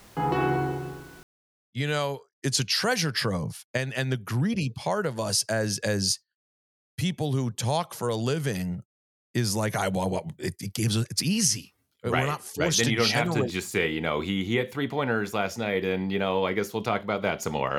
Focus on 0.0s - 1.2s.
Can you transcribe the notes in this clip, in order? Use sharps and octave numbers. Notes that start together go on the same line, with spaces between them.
D2 C#3 E3 G#4
F#4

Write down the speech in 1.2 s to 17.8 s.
you know, it's a treasure trove, and and the greedy part of us as as people who talk for a living is like I well, well it, it gives it's easy. We're right, not forced right. Then to you don't have to just say, you know, he he hit three pointers last night, and you know, I guess we'll talk about that some more.